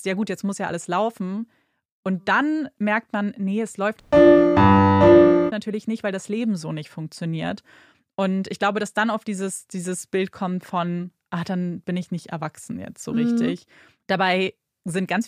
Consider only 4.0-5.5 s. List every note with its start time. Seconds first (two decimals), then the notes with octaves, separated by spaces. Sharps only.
4.12 F3 D4
4.57 G2
5.01 F3 D4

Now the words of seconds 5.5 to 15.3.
natürlich nicht, weil das Leben so nicht funktioniert. Und ich glaube, dass dann auf dieses, dieses Bild kommt von, ah, dann bin ich nicht erwachsen jetzt so mhm. richtig. Dabei sind ganz